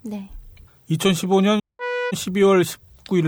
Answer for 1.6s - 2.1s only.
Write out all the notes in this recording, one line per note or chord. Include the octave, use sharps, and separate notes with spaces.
B4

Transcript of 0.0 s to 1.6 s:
네. 2015년